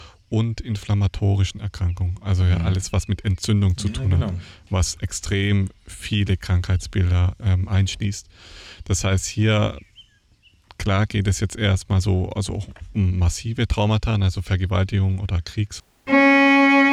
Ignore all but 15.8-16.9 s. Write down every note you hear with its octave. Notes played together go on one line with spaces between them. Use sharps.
C#4